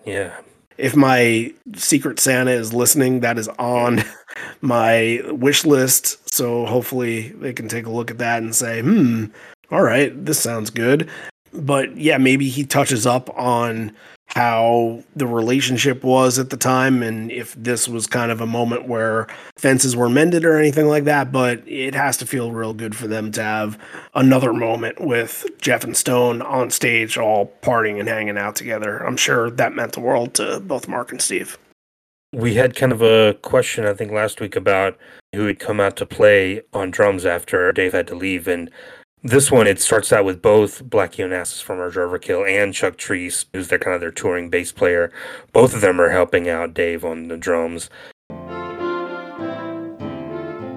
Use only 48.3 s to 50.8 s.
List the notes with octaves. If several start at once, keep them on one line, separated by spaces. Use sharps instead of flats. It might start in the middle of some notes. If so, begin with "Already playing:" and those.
Already playing: F2 D3 F3 A3
F4 A4
F3 C4 D4 E4 F4
D4 F4
A2 E3 G3 A#3 C4 E4
E2 D3 A3 C4 E4 G4
F4 A4
A#2 A3 C4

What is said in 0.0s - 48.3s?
Yeah. if my secret santa is listening that is on my wish list so hopefully they can take a look at that and say hmm all right this sounds good but yeah maybe he touches up on how the relationship was at the time and if this was kind of a moment where fences were mended or anything like that but it has to feel real good for them to have another moment with jeff and stone on stage all partying and hanging out together i'm sure that meant the world to both mark and steve We had kind of a question, I think, last week about who had come out to play on drums after Dave had to leave. And this one, it starts out with both Blackie Onassis from Urge Overkill and Chuck Treece, who's their kind of their touring bass player. Both of them are helping out Dave on the drums.